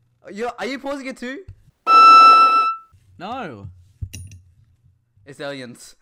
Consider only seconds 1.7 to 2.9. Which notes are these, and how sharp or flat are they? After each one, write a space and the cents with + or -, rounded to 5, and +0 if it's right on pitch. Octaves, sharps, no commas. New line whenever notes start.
E6 +10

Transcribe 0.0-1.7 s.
You are you pausing it too?